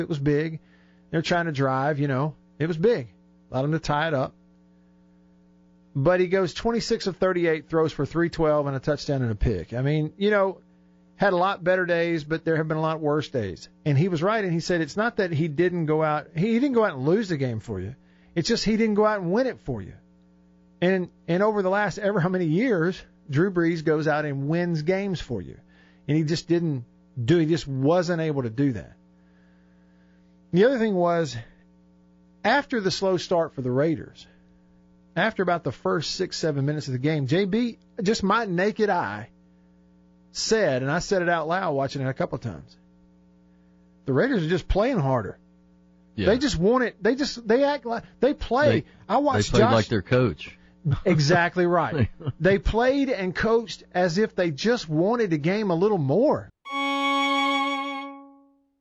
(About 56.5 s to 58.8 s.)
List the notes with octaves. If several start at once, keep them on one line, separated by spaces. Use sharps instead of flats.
C#4 C#6